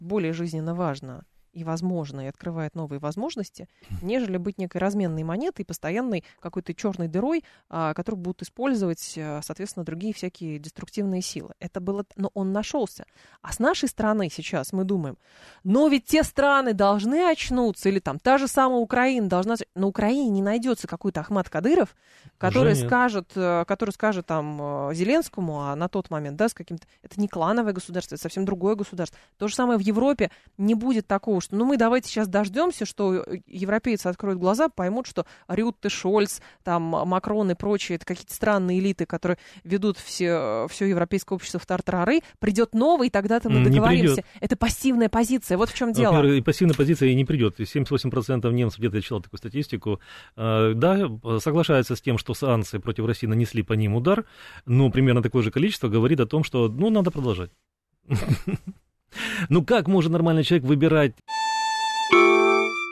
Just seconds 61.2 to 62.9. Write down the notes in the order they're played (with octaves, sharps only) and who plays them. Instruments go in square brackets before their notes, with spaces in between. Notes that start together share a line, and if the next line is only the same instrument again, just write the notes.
[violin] A5
[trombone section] A3 G4 [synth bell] F4 E6 [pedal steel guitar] C#6 [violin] D6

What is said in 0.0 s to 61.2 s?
более жизненно важно, и возможно, и открывает новые возможности, нежели быть некой разменной монетой, постоянной какой-то черной дырой, а, которую будут использовать, а, соответственно, другие всякие деструктивные силы. Это было, но он нашелся. А с нашей стороны сейчас мы думаем, но ведь те страны должны очнуться, или там та же самая Украина должна... На Украине не найдется какой-то Ахмат Кадыров, который скажет, э, который скажет там э, Зеленскому, а на тот момент, да, с каким-то... Это не клановое государство, это совсем другое государство. То же самое в Европе. Не будет такого, что ну мы давайте сейчас дождемся, что европейцы откроют глаза, поймут, что Рютте, Шольц, там Макрон и прочие, это какие-то странные элиты, которые ведут все, все европейское общество в тартарары, придет новый, и тогда-то мы договоримся. Это пассивная позиция, вот в чем дело. И пассивная позиция и не придет. 78% немцев, где-то я читал такую статистику, э, да, соглашаются с тем, что санкции против России нанесли по ним удар, но примерно такое же количество говорит о том, что, ну, надо продолжать. Ну как может нормальный человек выбирать